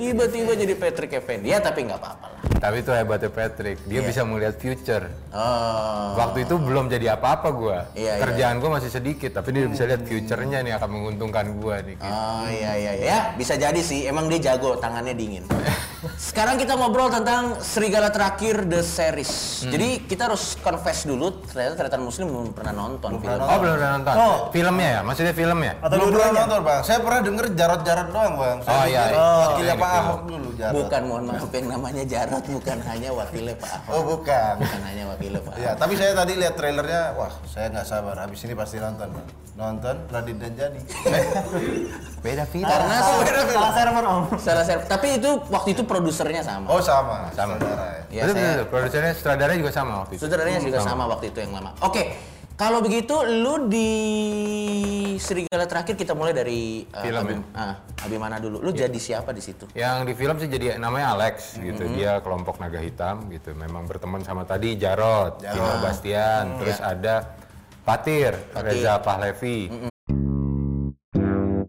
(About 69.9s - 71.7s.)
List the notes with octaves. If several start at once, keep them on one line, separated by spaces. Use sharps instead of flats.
C#2
E2 G2 E3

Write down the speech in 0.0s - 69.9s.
Tiba-tiba jadi Patrick Effendi. Ya tapi nggak apa-apa lah. Tapi itu hebatnya Patrick, dia bisa melihat future. Oh. Waktu itu belum jadi apa-apa gua. Iya, iya. Kerjaan gua masih sedikit, tapi dia bisa lihat future-nya nih akan menguntungkan gua nih. gitu. Oh iya iya ya bisa jadi sih emang dia jago tangannya dingin. Sekarang kita ngobrol tentang Serigala Terakhir The Series. Hmm. Jadi kita harus confess dulu ternyata Tretan Muslim belum pernah nonton film. Oh belum udah nonton? Filmnya ya? Maksudnya filmnya? Atau Belum pernah nonton bang. Saya pernah denger Jarot-Jarot doang bang. Saya Oh, iya, pikir iya. Wakilnya Oh, Pak iya, Ahok dulu Jarot. Bukan mohon maaf yang namanya Jarot bukan hanya wakilnya Pak Ahok. Oh bukan. Bukan hanya wakilnya Pak Ahok. Ya, tapi saya tadi lihat trailernya, wah saya nggak sabar. Habis ini pasti nonton, bang. Nonton Radit dan Jani. Beda film. Karena Salah server om. salah saya tapi itu waktu itu produsernya sama. Oh sama, Sama. saudara ya. Ya, betul, saya- betul. Produsernya, sutradaranya juga sama waktu itu. Saudaranya juga sama waktu itu yang lama. Oke, kalau begitu lu di Serigala terakhir kita mulai dari uh, Film Abim, ah, Abimana dulu. Lu jadi siapa di situ? Yang di film sih jadi namanya Alex gitu. Mm-hmm. Dia kelompok naga hitam gitu. Memang berteman sama tadi Jarot, Vino Bastian, terus ada Fatir, Mm-hmm. Fatir. Reza Pahlevi.